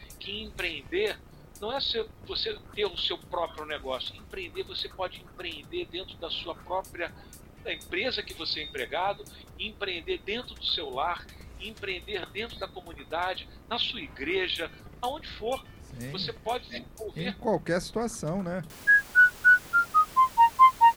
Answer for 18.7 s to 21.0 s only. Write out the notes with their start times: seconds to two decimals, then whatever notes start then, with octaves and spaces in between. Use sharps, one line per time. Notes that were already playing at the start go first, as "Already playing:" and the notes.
18.88 G#6
19.16 F#6
19.45 F#6
19.73 F6
19.94 D#6
20.17 C6
20.38 A#5
20.59 C6
20.81 A#5